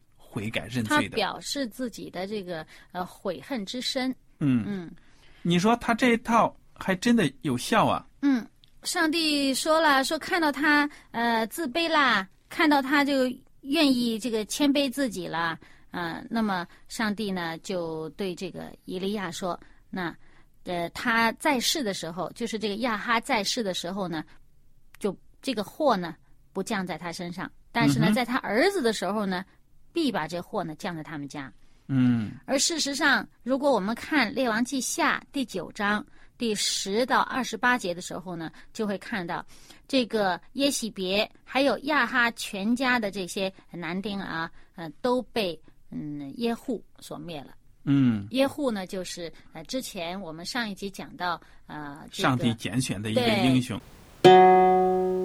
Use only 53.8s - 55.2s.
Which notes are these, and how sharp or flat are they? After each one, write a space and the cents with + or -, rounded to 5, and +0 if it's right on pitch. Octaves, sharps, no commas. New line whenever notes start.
F#3 +0 D#5 +0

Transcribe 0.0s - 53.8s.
悔改认罪的。表示自己的这个呃悔恨之深。嗯嗯你说他这一套还真的有效啊？嗯，上帝说了，说看到他呃自卑啦，看到他就愿意这个谦卑自己了，呃，那么上帝呢就对这个以利亚说，那呃他在世的时候，就是这个亚哈在世的时候呢，就这个祸呢不降在他身上，但是呢，嗯在他儿子的时候呢，必把这祸呢降在他们家。嗯。而事实上，如果我们看《列王记下》第九章第十到二十八节的时候呢，就会看到这个耶喜别还有亚哈全家的这些男丁啊，呃，都被嗯耶户所灭了。嗯，耶户呢，就是呃之前我们上一集讲到呃、这个、上帝拣选的一个英雄。